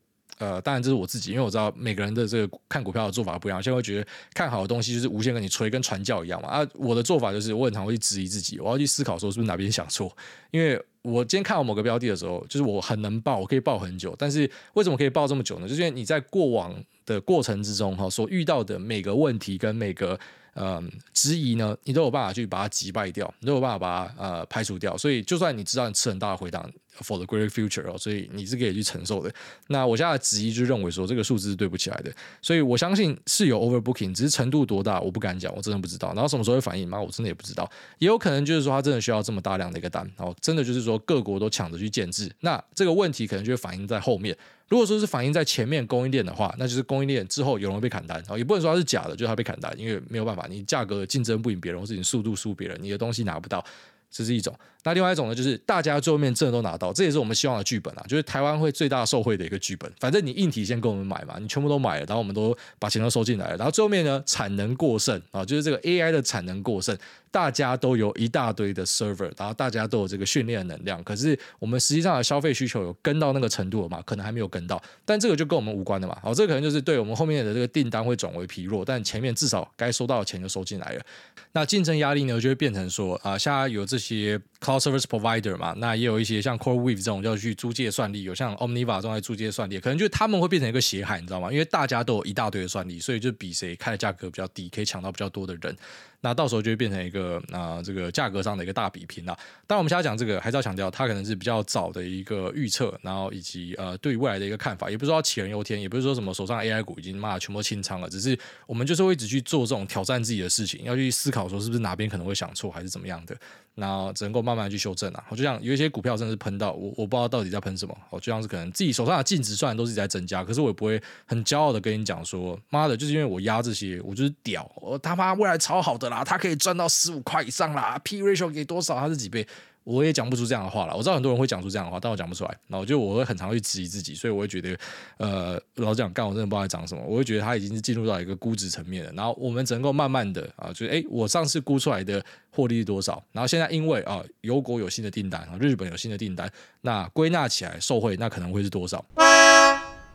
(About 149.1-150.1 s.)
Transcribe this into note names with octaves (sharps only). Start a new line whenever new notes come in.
C#4 E4